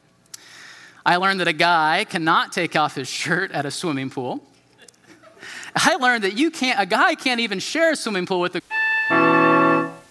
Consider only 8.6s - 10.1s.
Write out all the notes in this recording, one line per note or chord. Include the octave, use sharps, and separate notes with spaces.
A5
B2 E3 C#4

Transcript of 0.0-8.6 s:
I learned that a guy cannot take off his shirt at a swimming pool. I learned that you can't, a guy can't even share a swimming pool with a